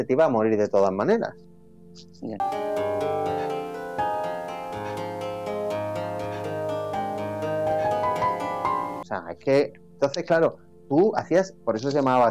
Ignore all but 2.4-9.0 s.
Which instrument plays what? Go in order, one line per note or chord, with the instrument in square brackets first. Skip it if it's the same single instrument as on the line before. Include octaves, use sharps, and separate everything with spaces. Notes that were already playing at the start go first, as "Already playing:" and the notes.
Already playing: [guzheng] D4 [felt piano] G5 G#5
[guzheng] G#3
G2
D3
F3
C4
B4
[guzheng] D#4 [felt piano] G#5
[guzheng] F3
C4
G#2
F3
C4
G#3
G#2
F3
G#2
D#3
D4
[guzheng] G#3 [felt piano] G5
[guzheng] G#2
D#3
[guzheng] F3 [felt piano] G5
[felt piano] G#5
[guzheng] B3
[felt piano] B5
[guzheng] F3
[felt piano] B5
[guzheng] D4
[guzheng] F3 [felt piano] C6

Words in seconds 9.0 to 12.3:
sea, es que, entonces claro, tú hacías, por eso se llamaba